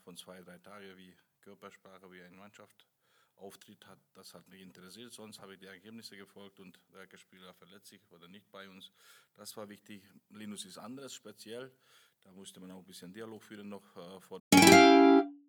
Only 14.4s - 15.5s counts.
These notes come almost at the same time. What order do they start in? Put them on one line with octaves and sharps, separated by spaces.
C#4 G5 E4 G4 F5